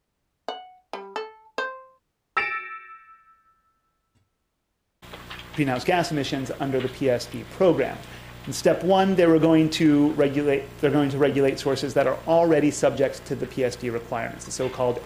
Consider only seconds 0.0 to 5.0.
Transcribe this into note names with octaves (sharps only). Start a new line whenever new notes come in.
F#5
G3
A4
C5
E6 A6 A#6 C#7 D7 E7